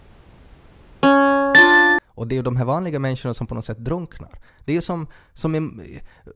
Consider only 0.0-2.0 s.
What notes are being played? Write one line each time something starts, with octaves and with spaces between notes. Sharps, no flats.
C#4
D4 F4 A6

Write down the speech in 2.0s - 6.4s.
Och det är ju de här vanliga människorna som på något sätt drunknar. Det är ju som, som i